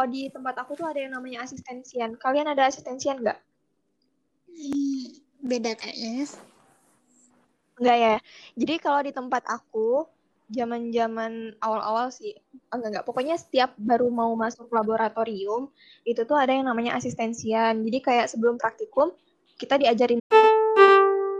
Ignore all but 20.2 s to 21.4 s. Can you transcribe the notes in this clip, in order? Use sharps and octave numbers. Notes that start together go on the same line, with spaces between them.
A4
G4